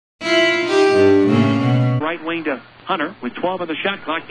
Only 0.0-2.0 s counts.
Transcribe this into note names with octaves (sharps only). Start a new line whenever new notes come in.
E4 F4
D#4 G4
G2
A2 C#3 A#3
B2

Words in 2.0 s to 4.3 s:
Right wing to Hunter with 12 on the shot clock.